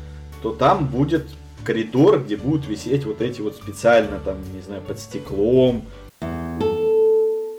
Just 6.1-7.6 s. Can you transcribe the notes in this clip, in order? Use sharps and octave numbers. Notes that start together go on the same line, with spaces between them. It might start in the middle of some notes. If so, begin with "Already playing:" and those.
E2
A4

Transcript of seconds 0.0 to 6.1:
то там будет коридор, где будут висеть вот эти вот специально там, не знаю, под стеклом,